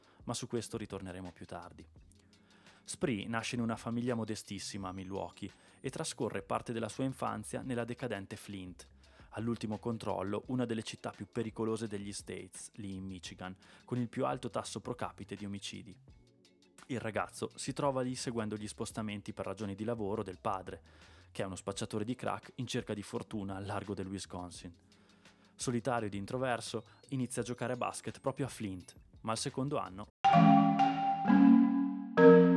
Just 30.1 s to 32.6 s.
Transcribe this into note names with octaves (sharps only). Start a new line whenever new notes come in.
G5
E3 G#3 C#4 F5
G5
G3 A#3 C#4
F3 C4 A#4